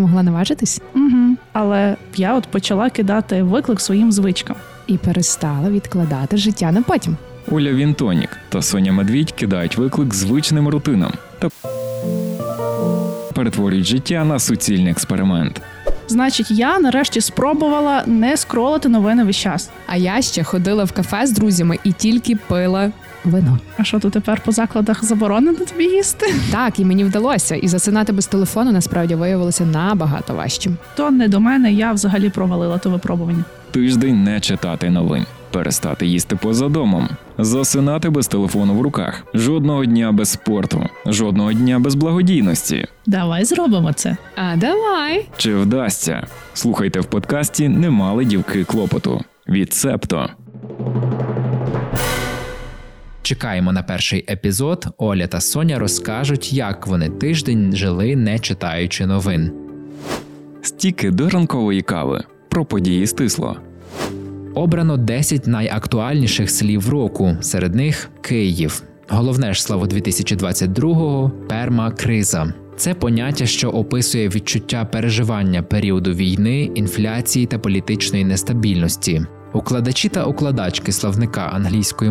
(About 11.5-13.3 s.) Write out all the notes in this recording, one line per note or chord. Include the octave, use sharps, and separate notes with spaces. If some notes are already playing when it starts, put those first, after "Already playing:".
A#2 C5 E5
F3 A3
A#2 D5
E5
A#4 D5
F3 A3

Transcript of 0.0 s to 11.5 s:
могла наважитись. Угу. Але я от почала кидати виклик своїм звичкам. І перестала відкладати життя на потім. Оля Вінтонік та Соня Медвідь кидають виклик звичним рутинам та